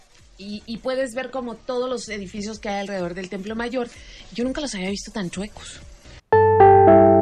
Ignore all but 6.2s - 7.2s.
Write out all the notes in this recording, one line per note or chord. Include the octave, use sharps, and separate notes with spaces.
G2 A4 A5
G2 G4 G5
G3 E4 E5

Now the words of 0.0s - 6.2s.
y, y puedes ver como todos los edificios que hay alrededor del Templo Mayor. Yo nunca los había visto tan chuecos.